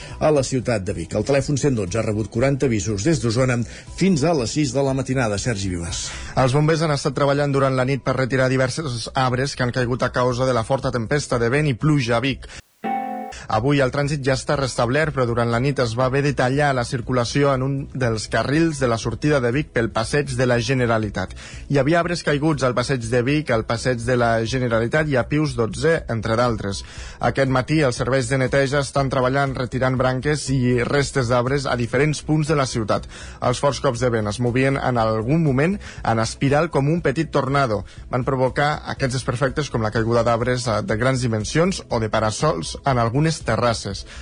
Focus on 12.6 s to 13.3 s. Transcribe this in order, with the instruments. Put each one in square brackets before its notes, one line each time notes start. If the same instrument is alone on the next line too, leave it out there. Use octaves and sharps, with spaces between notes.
[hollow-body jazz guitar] A3 C4 F#4 [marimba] G5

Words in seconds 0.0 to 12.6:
a la ciutat de Vic. El telèfon 112 ha rebut 40 avisos des d'Osona fins a les 6 de la matinada. Sergi Vives. Els bombers han estat treballant durant la nit per retirar diversos arbres que han caigut a causa de la forta tempesta de vent i pluja a Vic.